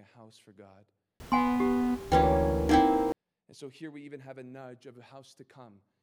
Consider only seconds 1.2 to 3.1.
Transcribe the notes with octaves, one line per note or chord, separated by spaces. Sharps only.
B3 F#5 G#5 C6
G4
D2 E3 A#3 C#4 F#4 B4 G5
A#3 C4 D#4 E4 F#5 G5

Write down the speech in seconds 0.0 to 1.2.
house for God.